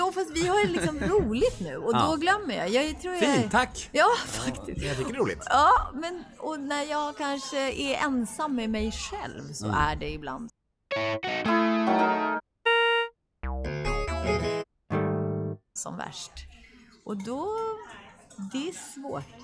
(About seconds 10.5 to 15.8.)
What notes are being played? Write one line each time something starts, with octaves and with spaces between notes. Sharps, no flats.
E4 C#5
D#4 F#4
A3 E4 G#4
D#3 F#3
D#4 G#4 A#4
A#4
C2
D2
D1 G#4 C#5
D#2 E4
B1 A2 G#4
E3 G#3
G#2 D#3 G3 A3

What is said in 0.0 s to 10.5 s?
Jo, fast vi har liksom roligt nu och då glömmer jag. Jag tror jag... Fint, tack! Ja, faktiskt. Jag tycker det är roligt. Ja, men och när jag kanske är ensam med mig själv så är det ibland